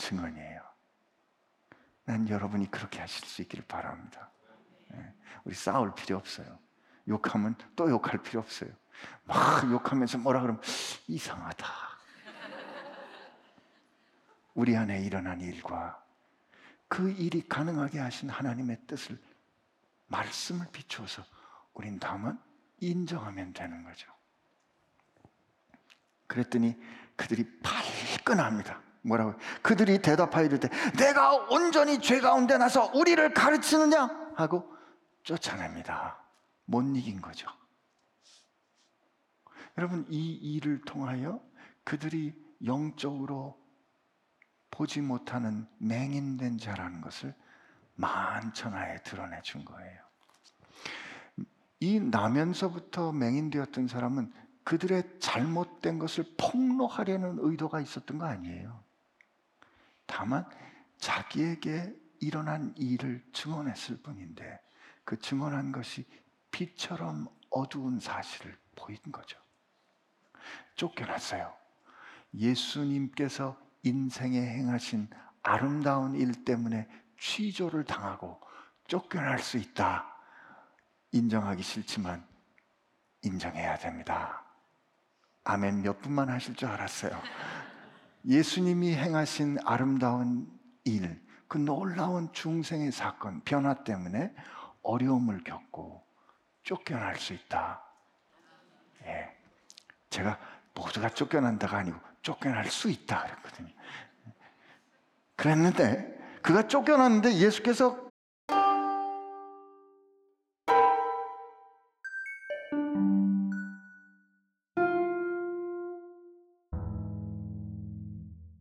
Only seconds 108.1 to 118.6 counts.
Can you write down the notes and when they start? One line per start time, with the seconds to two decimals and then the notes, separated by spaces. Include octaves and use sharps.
108.49 D4 G4
110.68 A4 A#4 G5 B5
112.04 G6
112.26 C#7
112.50 D5
112.72 D4
112.95 G3
113.52 F#6
114.77 F4
116.73 E2 G#2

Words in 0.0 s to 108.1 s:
증언이에요. 난 여러분이 그렇게 하실 수 있기를 바랍니다. 예, 우리 싸울 필요 없어요. 욕하면 또 욕할 필요 없어요. 막 욕하면서 뭐라 그러면 이상하다. 우리 안에 일어난 일과 그 일이 가능하게 하신 하나님의 뜻을 말씀을 비추어서 우린 다음은 인정하면 되는 거죠. 그랬더니 그들이 발끈합니다. 뭐라고? 그들이 대답하여 이르되 내가 온전히 죄 가운데 나서 우리를 가르치느냐 하고 쫓아냅니다. 못 이긴 거죠. 여러분 이 일을 통하여 그들이 영적으로 보지 못하는 맹인된 자라는 것을 만천하에 드러내 준 거예요. 이 나면서부터 맹인되었던 사람은 그들의 잘못된 것을 폭로하려는 의도가 있었던 거 아니에요. 다만 자기에게 일어난 일을 증언했을 뿐인데 그 증언한 것이 빛처럼 어두운 사실을 보인 거죠. 쫓겨났어요. 예수님께서 인생에 행하신 아름다운 일 때문에 취조를 당하고 쫓겨날 수 있다. 인정하기 싫지만 인정해야 됩니다. 아멘 몇 분만 하실 줄 알았어요. 예수님이 행하신 아름다운 일, 그 놀라운 중생의 사건, 변화 때문에 어려움을 겪고 쫓겨날 수 있다. 예. 제가 모두가 쫓겨난다가 아니고 쫓겨날 수 있다 그랬거든요. 그랬는데 그가 쫓겨났는데 예수께서